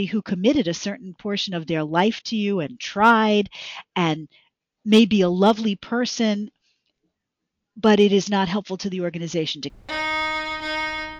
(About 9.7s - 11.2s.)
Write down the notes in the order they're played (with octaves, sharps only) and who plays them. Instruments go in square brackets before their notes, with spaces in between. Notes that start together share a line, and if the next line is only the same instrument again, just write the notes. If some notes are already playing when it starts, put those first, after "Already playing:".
[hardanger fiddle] D#4
D#4